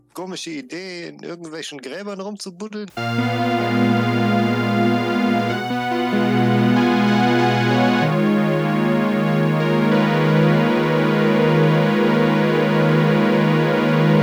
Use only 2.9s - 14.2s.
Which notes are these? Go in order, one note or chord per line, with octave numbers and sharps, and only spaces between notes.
A#2 F5
B3
F4
G#3
A#2
B3
F4
G#3
A#2
B3
F4
G#3
F5
B2 F#5
B3
F4
G#3
B2
B3
F4 G#5
G#3
F#5
B2
B3 F#5
F4
C#5
G#3
D#3
F4
D#3
A#3
D#3
F4
D#3 C#5
A#3
A#4
D#3
F4 B4
D#3